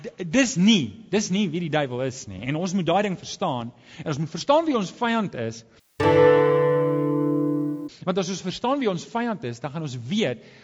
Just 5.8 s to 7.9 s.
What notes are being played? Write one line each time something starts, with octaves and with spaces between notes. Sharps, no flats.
D3 E3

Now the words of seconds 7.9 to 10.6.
want as ons verstaan wie ons vyand is, dan gaan ons weet